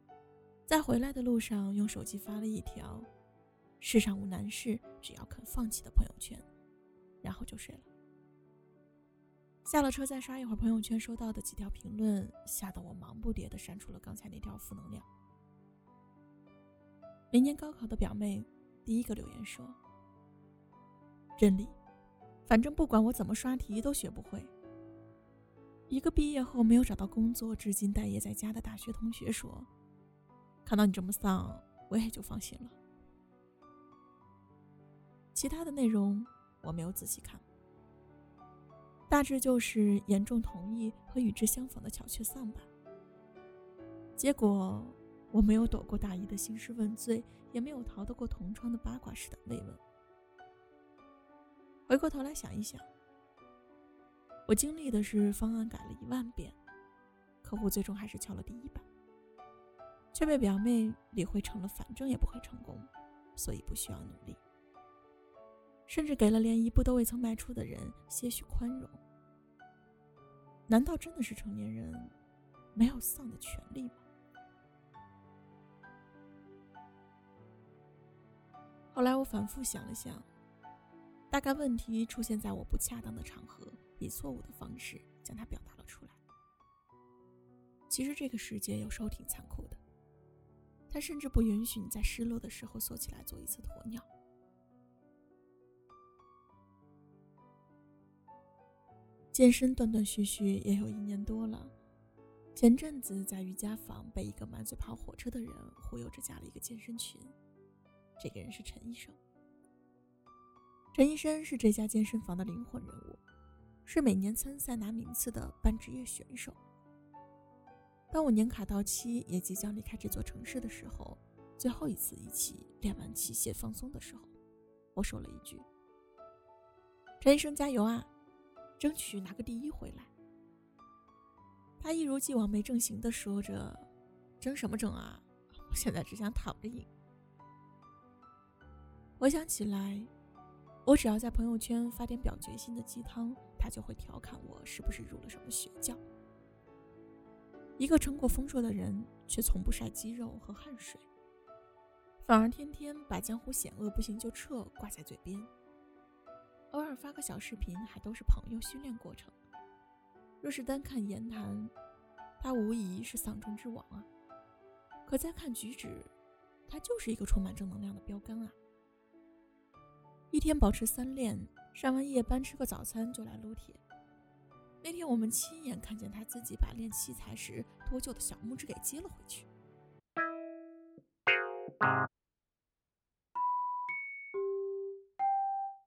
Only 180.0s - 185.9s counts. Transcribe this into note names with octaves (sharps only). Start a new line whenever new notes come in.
E4 D#5
F#4 G#4 A#4 C5 F5 F#5
G#2 C3 G#3
B5
C#7
G4
G5